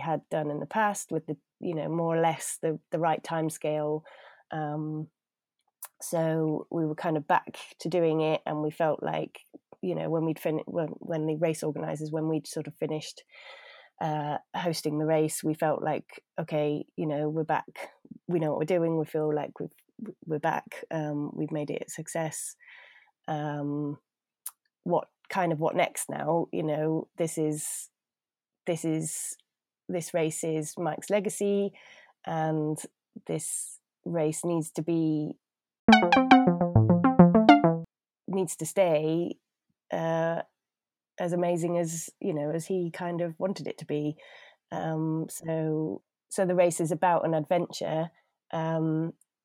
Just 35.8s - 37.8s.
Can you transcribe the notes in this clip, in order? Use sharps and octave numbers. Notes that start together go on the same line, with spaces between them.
A3 F#5
F3
C4 G5
C4 F#5
F3
F3
A2
F3
C4
F3
A3
D4 F5
E3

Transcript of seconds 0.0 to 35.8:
had done in the past with the, you know, more or less the the right time scale. Um, so we were kind of back to doing it, and we felt like you know when we'd fin- when, when the race organizers when we'd sort of finished uh, hosting the race, we felt like okay, you know, we're back. We know what we're doing. We feel like we've we're back. Um, we've made it a success. Um, what kind of what next now? You know, this is this is this race is Mike's legacy, and this race needs to be